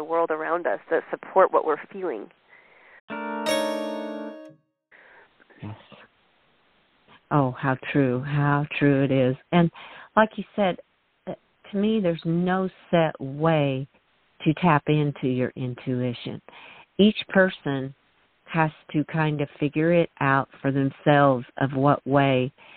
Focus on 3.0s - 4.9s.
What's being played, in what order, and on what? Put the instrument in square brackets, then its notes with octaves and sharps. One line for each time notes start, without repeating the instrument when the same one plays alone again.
[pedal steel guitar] A3 D4 A#4
[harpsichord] D#4 C#5 C#6